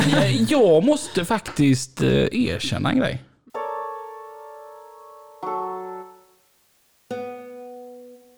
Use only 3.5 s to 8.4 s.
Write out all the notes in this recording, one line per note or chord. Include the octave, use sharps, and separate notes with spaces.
A4 A#4 C#5 D5
F#3 A4
B3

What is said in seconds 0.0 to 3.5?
Eh, Jag måste faktiskt eh, erkänna en grej.